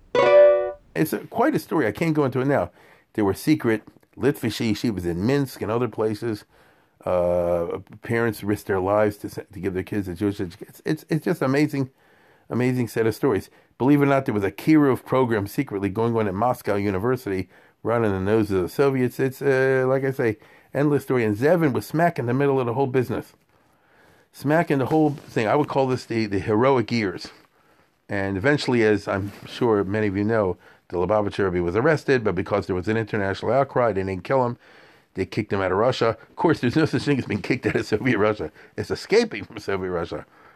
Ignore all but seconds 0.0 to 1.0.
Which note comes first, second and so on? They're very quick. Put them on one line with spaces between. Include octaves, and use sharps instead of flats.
B4 C#5 F#4 D5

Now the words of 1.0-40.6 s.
It's a, quite a story. I can't go into it now. There were secret Litvish yeshivas in Minsk and other places. Uh, parents risked their lives to, to give their kids a Jewish education. It's, it's, it's just amazing, amazing set of stories. Believe it or not, there was a Kirov program secretly going on at Moscow University, running the nose of the Soviets. It's, uh, like I say, endless story. And Zevin was smack in the middle of the whole business. Smack in the whole thing. I would call this the, the heroic years. And eventually, as I'm sure many of you know, the Lubavitcher Rebbe was arrested, but because there was an international outcry, they didn't kill him. They kicked him out of Russia. Of course, there's no such thing as being kicked out of Soviet Russia. It's escaping from Soviet Russia.